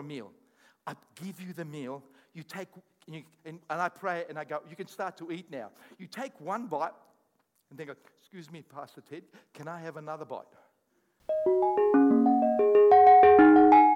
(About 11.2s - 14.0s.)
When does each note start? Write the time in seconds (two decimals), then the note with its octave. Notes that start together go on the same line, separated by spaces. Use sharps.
11.29 D#5
11.46 F#4
11.62 G#5
11.77 G#4
11.94 C#4
12.11 A#3
12.26 F#5
12.42 D#5
12.59 G#4
12.75 G#4
12.91 F#5
13.07 F#5
13.23 G#4
13.39 D#4
13.56 F#5
13.72 G#5